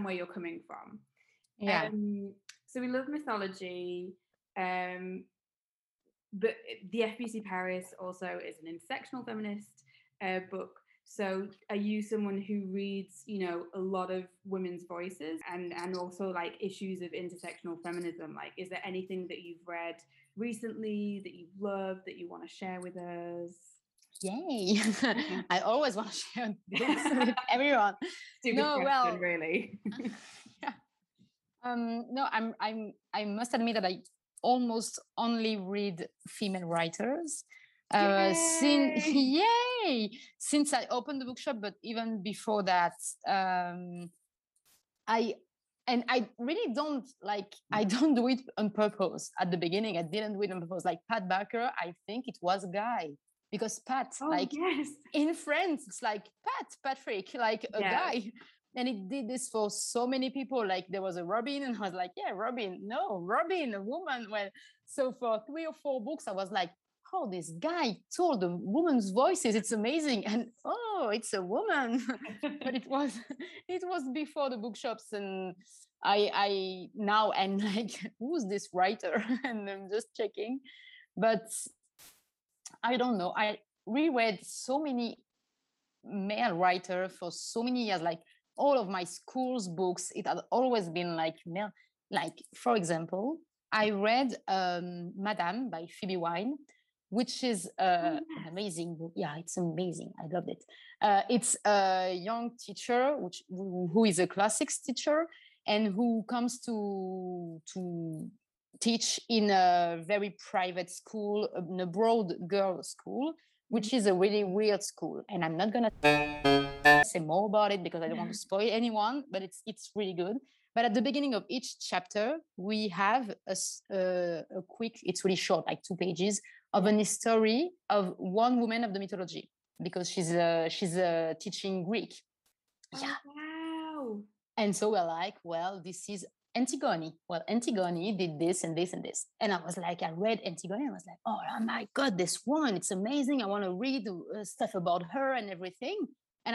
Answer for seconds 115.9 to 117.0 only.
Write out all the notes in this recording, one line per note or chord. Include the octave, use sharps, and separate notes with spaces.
D3
C#3
D3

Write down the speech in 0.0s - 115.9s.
where you're coming from. Yeah. Um, so we love mythology um but the fbc paris also is an intersectional feminist uh, book so are you someone who reads, you know, a lot of women's voices and and also like issues of intersectional feminism? Like is there anything that you've read recently that you've loved that you want to share with us? Yay. I always want to share books with everyone. Stupid no, question, well, really. yeah. Um, no, I'm I'm I must admit that I almost only read female writers uh, since yay since I opened the bookshop, but even before that, um, I and I really don't like I don't do it on purpose. At the beginning, I didn't do it on purpose. Like Pat Barker, I think it was a guy because Pat, oh, like yes. in France, it's like Pat, Patrick, like a yes. guy. And it did this for so many people. Like there was a Robin, and I was like, yeah, Robin, no, Robin, a woman. Well, so for three or four books, I was like, oh, this guy told the woman's voices. It's amazing. And oh, it's a woman. but it was it was before the bookshops. And I I now and like, who's this writer? and I'm just checking. But I don't know. I reread so many male writer for so many years, like all of my school's books, it had always been like male. Like, for example, I read um, Madam by Phoebe Wynne, which is uh, oh, an amazing book. Yeah, it's amazing. I loved it. Uh, it's a young teacher, which who is a classics teacher, and who comes to to teach in a very private school, in a broad girls' school, which is a really weird school. And I'm not gonna